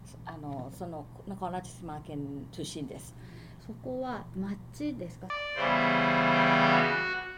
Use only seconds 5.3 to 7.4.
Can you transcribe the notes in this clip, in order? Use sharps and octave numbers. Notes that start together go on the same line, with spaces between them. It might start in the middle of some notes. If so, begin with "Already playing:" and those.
Already playing: D5
C#3 E3 G3 B3 C5
G4
F#4